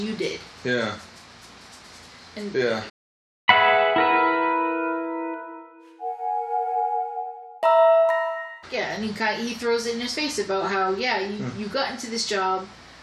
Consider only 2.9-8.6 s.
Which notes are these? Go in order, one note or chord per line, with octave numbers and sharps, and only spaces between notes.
G#4 B4 E5 F#5 B5
E4 A#4 B4
A#4 F#5 G#5
E5 A#5 B5 E6
B5 A#6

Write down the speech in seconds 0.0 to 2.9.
You did. yeah, And Yeah.